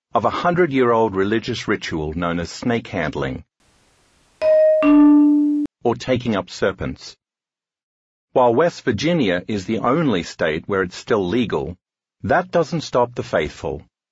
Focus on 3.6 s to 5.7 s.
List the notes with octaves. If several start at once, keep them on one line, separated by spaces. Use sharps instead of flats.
D#5
D4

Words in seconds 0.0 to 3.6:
of a hundred-year-old religious ritual known as snake handling,